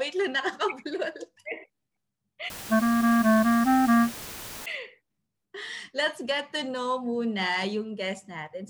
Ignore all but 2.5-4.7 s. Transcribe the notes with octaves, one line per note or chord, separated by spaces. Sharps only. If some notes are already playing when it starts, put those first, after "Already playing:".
A3
A#3
A#3
A3
A#3
C4
A#3